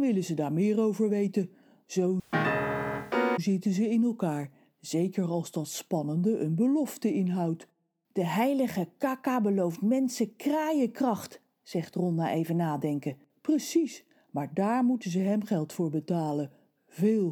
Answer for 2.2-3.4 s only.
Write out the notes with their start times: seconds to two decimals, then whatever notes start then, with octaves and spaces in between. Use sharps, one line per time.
2.33 A#2 D#3 G#3
2.44 E1 C#3 D#5 A6 E7
3.12 A#3 B3 C#4 F4 F#4 A#4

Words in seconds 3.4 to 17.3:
zitten ze in elkaar, zeker als dat spannende een belofte inhoudt. De heilige kakka belooft mensen kraaienkracht, zegt Ron na even nadenken. Precies, maar daar moeten ze hem geld voor betalen. Veel